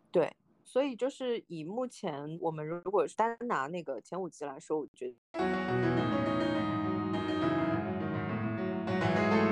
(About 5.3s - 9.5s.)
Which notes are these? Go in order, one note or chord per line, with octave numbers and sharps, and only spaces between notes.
E4
E2 F#3 F#4
F#3 F#4
B2 F#3 F#4
E2 E3 E4
A2 D#4
A2 C#4
E3 D#4
E3 D#4
G#2 D#4
G#2
F#3
F#3
F#2 D#4
F#3 D#4
C#3 E3 E4
F#2
G#2
F#3
D#3
G#2
A2
A2
F#3
F#3
G#2 F#3 F#4
G#2 E3 E4
E3 G#3 G#4
E3 A3 A4